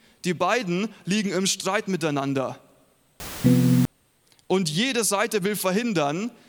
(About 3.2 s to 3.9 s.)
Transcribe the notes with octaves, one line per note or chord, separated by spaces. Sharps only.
C3 F3 B3